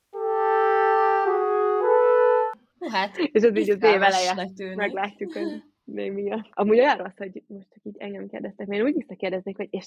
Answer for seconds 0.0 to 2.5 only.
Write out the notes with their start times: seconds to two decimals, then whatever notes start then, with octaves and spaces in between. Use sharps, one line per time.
0.16 G4 A4
1.26 F#4 G#4
1.81 A4 B4